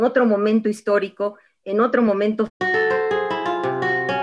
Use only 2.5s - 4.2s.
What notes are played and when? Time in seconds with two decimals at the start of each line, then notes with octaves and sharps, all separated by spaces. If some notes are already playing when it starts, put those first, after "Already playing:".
2.61 F#4
2.74 A4
2.90 C5
3.11 G#4
3.30 E4
3.46 F4
3.63 C3
3.82 F#4
4.09 C#4